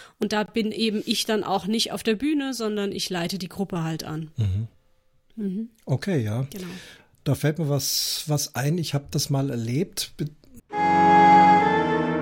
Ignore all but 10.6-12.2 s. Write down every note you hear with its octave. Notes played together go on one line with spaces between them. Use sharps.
F#2 C#3 E3 G#4
E2 D#3 A4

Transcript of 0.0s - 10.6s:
und da bin eben ich dann auch nicht auf der Bühne, sondern ich leite die Gruppe halt an. Mhm. Mhm. Okay, ja. Genau. Da fällt mir was, was ein. Ich habe das mal erlebt